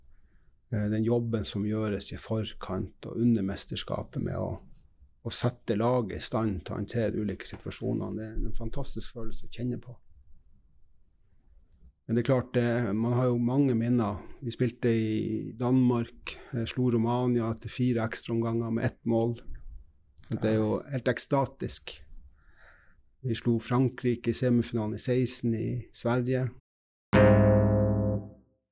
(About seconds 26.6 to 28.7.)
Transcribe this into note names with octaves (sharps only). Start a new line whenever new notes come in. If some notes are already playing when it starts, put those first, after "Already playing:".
C2 G#2 C3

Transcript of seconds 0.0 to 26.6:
Eh, den jobben som gjøres i forkant og under mesterskapet med å å sette laget i stand til å håndtere ulike situasjoner. Det er en fantastisk følelse å kjenne på. Men det er klart, man har jo mange minner. Vi spilte i Danmark, slo Romania etter fire ekstraomganger med ett mål. Det er jo helt ekstatisk. Vi slo Frankrike i semifinalen i 16 i Sverige.